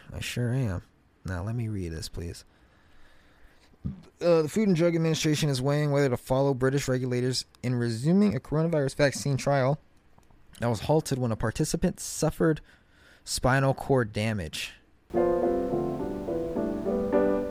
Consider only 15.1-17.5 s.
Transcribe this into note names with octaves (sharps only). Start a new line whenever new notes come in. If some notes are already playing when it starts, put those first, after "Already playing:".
F3 B3 F4 C5
G3 C4 F4 B4
D3 F3 A3 C4 F4
B2 G3 D4
E3 B3 F4 B4
A2 G3 D4
A2 G3 B3
G3 B3 D4